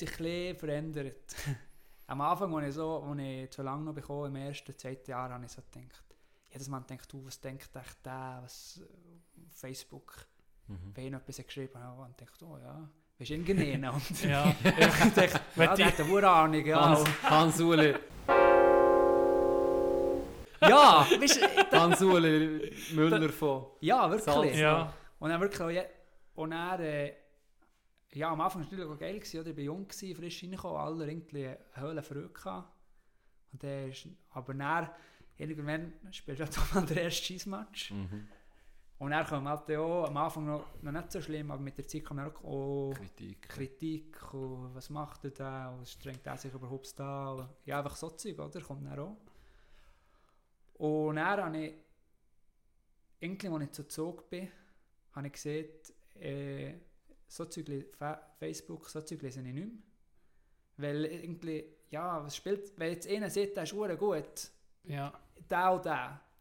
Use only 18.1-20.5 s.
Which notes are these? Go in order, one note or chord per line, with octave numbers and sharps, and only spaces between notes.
C#4 F4 G4 A#4 C5